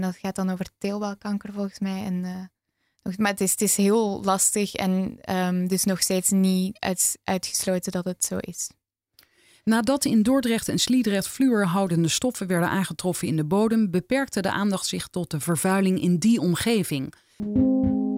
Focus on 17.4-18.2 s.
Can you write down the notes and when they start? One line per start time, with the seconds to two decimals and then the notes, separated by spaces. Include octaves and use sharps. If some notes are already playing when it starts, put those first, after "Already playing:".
Already playing: G#3
17.56 C4
17.84 G#3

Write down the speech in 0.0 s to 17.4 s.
En dat gaat dan over teelbalkanker volgens mij en maar het is, het is heel lastig en um, dus nog steeds niet uit, uitgesloten dat het zo is. Nadat in Dordrecht en Sliedrecht fluorhoudende stoffen werden aangetroffen in de bodem, beperkte de aandacht zich tot de vervuiling in die omgeving.